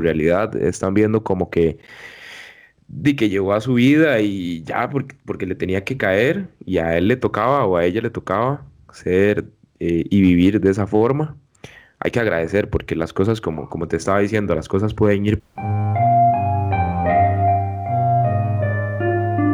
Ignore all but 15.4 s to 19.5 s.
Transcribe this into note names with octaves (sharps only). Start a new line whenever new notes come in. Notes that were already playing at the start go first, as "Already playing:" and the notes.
G#2 G5
B2 F5
G2 G#5
F2 G5
D#5
G2 F5
G5
B2 F5
G#2 D#5
G#2 D5
F4
D4